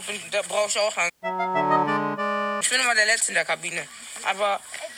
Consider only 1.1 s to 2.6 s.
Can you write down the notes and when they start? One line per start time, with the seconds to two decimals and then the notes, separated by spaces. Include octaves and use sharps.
1.23 F#3 E5
1.39 F5
1.54 D3 E5
1.70 D#5
1.86 G#3 D5
2.18 G#3 D5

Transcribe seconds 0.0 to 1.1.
bin, da brauche ich auch lang.